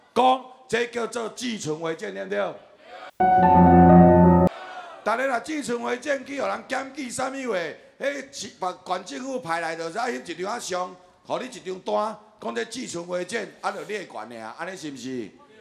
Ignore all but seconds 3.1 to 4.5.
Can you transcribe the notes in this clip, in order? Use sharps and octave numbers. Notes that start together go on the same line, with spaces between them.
F#3 F#5
F2
A5
F2
F#5
F2
F2 D#5
F2
F#3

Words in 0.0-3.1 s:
讲这叫做寄存违建，对不对？